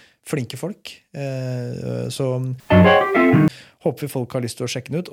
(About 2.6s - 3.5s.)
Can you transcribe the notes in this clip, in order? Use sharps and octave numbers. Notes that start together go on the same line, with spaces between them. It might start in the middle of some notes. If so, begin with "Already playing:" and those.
F#2 F#3 D4 D#5 A5
G#4 C5 C#5 D#5 F#5 G5
G4
C4 F4 A4 E5 F5
D3 D#3 G3 C#4 D#4